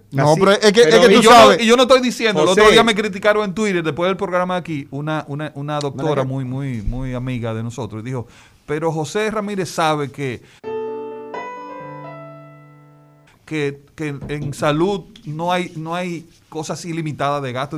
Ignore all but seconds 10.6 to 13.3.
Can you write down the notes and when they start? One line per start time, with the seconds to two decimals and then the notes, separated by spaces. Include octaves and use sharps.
10.64 B2 A4
10.87 D4
11.11 D4
11.33 G3 B4
11.57 D4
11.69 C5
11.80 D3
12.04 E5